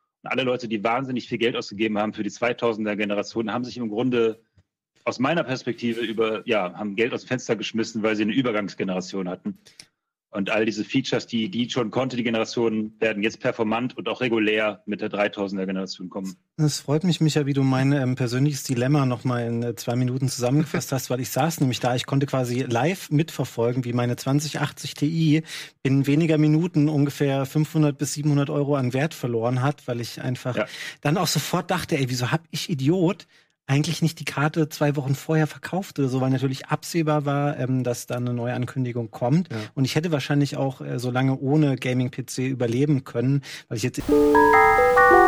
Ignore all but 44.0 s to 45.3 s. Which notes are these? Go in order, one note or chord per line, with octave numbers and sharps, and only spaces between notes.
D4 A4
A4 A#5 B5 G#6
G5 D#6 E6 G#6 A#6 C7
B4
G5 C#6 D6 F#6 A#6
F4 G4 F#5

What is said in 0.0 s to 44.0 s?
Und alle Leute, die wahnsinnig viel Geld ausgegeben haben für die 2000er Generation, haben sich im Grunde aus meiner Perspektive über, ja, haben Geld aus dem Fenster geschmissen, weil sie eine Übergangsgeneration hatten. Und all diese Features, die die schon konnte, die Generation, werden jetzt performant und auch regulär mit der 3000er Generation kommen. Es freut mich, Micha, wie du mein ähm, persönliches Dilemma nochmal in äh, zwei Minuten zusammengefasst hast, weil ich saß nämlich da, ich konnte quasi live mitverfolgen, wie meine 2080 Ti in weniger Minuten ungefähr 500 bis 700 Euro an Wert verloren hat, weil ich einfach ja. dann auch sofort dachte, ey, wieso hab ich Idiot eigentlich nicht die Karte zwei Wochen vorher verkauft oder so, weil natürlich absehbar war, ähm, dass da eine neue Ankündigung kommt. Ja. Und ich hätte wahrscheinlich auch äh, so lange ohne Gaming-PC überleben können, weil ich jetzt